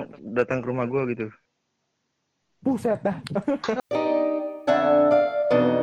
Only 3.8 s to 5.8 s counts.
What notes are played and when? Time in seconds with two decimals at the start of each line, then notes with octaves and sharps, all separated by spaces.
3.91 D#4 G4 D5
4.67 F2 D3 D4 E5 F#5 G#5
5.11 D5 F5
5.50 F2 B2 E3 D4 D#4